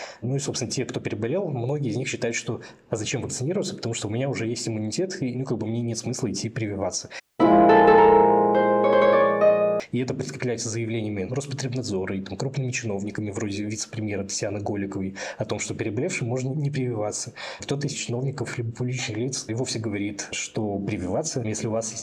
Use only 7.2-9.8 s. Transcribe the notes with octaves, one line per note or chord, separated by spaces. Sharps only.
A#2 F3 G#3 E4
A4
A4
A#4
C5
C#5
C5
C#5
D5
D#5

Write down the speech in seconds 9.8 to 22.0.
И это подкрепляется заявлениями Роспотребнадзора и там, крупными чиновниками, вроде вице-премьера Татьяны Голиковой, о том, что переболевшим можно не прививаться. Кто-то из чиновников либо публичных лиц и вовсе говорит, что прививаться, если у вас есть